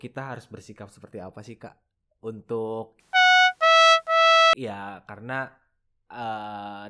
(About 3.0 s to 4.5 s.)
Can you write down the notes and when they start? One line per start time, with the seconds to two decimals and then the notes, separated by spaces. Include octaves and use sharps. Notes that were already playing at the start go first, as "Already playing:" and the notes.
3.15 F#5
3.62 E5
4.09 E5